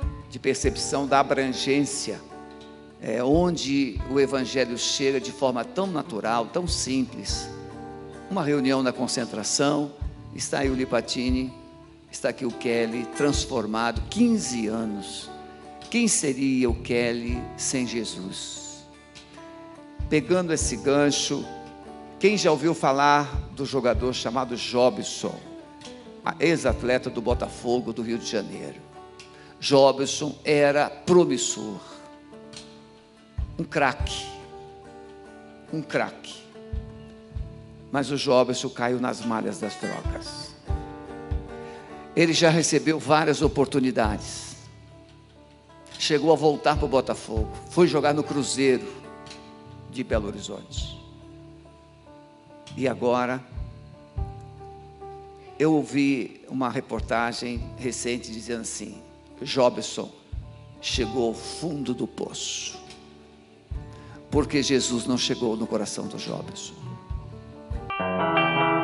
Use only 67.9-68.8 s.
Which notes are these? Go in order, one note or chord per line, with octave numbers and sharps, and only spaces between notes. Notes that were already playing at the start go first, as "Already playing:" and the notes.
Already playing: G4
F#2
C#3 E3
E2 G4
C#3 E3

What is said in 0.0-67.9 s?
de percepção da abrangência, é, onde o Evangelho chega de forma tão natural, tão simples. Uma reunião na concentração, está aí o Lipatini, está aqui o Kelly, transformado, 15 anos. Quem seria o Kelly sem Jesus? Pegando esse gancho, quem já ouviu falar do jogador chamado Jobson? ex-atleta do Botafogo do Rio de Janeiro. Jobson era promissor, um craque, um craque. Mas o Jobson caiu nas malhas das drogas. Ele já recebeu várias oportunidades. Chegou a voltar para o Botafogo, foi jogar no Cruzeiro de Belo Horizonte. E agora eu ouvi uma reportagem recente dizendo assim: Jobson chegou ao fundo do poço, porque Jesus não chegou no coração do Jobson.